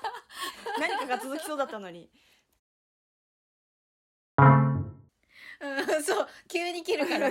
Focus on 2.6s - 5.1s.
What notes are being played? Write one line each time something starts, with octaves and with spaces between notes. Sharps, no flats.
C#3 A3 C4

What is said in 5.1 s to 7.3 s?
うんそう急に切るから。